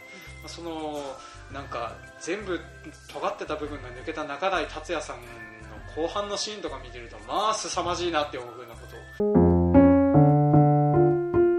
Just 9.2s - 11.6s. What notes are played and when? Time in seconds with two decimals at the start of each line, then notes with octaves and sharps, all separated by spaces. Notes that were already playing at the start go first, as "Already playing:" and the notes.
Already playing: G#3
9.35 F2
9.74 C#4
10.14 D3
10.53 D3
10.94 F4
11.34 F4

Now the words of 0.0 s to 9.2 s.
そのなんか全部尖ってた部分が抜けた中台達也さんの後半のシーンとか見てるとまあ凄まじいなっていう風なことを、